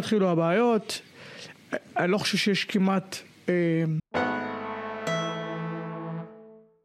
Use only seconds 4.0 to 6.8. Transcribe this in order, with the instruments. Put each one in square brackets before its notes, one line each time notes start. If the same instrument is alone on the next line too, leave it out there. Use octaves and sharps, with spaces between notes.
[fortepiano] G#1 B3 F#5 [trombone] A3
[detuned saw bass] E3 [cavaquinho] E5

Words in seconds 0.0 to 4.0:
יתחילו הבעיות. אני לא חושב שיש כמעט, אה,